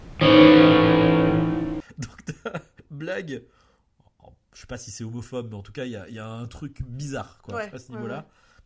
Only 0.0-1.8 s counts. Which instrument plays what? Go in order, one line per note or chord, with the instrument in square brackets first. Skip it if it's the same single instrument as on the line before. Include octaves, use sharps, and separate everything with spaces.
[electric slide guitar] E3 C#4 [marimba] D#4 C5 C#5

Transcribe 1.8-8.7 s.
Donc t'as blague. oh, Je sais pas si c'est homophobe, mais en tout cas, il y a, il y a un truc bizarre, quoi, Ouais, à ce ouais, niveau-là.